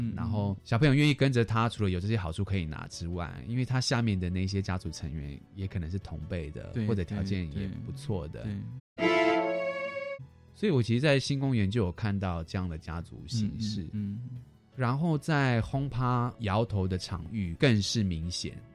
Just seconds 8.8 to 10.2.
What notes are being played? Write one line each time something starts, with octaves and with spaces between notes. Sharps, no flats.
F3 E4 F4 A4 E5 F5
C#5